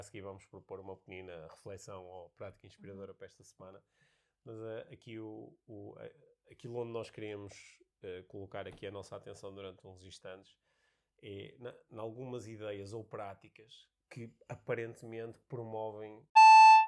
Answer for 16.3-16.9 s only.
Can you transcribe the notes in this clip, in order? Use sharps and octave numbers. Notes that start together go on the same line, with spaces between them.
A5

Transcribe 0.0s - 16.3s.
a seguir vamos propor uma pequena reflexão ou prática Uhum. inspiradora para esta semana. Mas eh, aqui o, o, eh, aquilo onde nós queríamos eh, colocar aqui a nossa atenção durante uns instantes é em algumas ideias ou práticas que aparentemente promovem